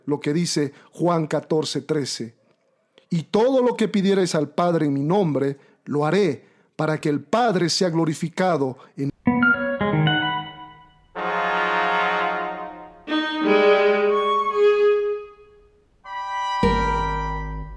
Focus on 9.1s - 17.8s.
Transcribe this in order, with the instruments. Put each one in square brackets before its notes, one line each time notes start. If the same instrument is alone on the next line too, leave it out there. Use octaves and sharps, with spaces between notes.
[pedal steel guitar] B3
F6
C#5
G#3
D#3
F#5
B5
[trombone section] F3 F#3 D#4 F4 G#4
[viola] D#4
G3 G#3
C#6
G#4
[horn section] D5 G5 B5
[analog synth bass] G#1 [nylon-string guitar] A#4